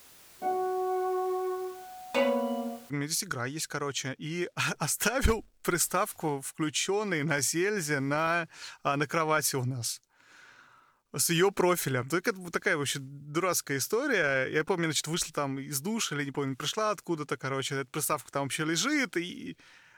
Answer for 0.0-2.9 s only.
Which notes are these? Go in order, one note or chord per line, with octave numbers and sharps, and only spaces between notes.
F#4 F#5
A#3 B3 B4 C#5 B5 F#7